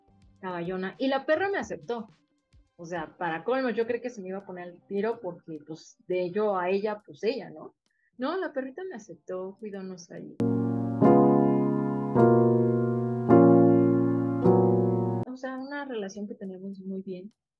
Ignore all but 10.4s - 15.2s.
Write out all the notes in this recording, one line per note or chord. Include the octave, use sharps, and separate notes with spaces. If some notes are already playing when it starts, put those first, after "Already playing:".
Already playing: A#2 F#3 A#3 C#4 F4
C#3 G#3 B3 F4
B2 A#3 F4
A#2 F3 A#3 C#4 F4
A#2 F#3 B3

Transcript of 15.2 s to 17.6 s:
O sea, una relación que teníamos muy bien.